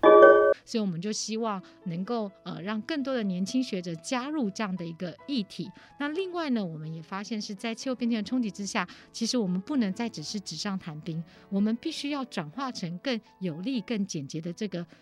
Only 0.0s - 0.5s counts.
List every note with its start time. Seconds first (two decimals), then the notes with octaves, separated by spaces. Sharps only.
0.03 F4 G#4 C#5 D#5
0.22 C#5